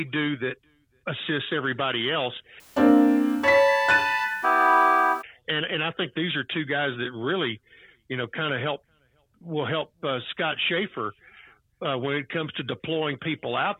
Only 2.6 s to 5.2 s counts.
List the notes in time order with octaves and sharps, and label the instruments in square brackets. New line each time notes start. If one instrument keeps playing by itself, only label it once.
[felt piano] A#3 C4 D4
[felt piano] C#5 B6 [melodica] A5 B5
[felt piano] F#6 A6 D#7
[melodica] B3 E4 G4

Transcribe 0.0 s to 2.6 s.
do that assists everybody else,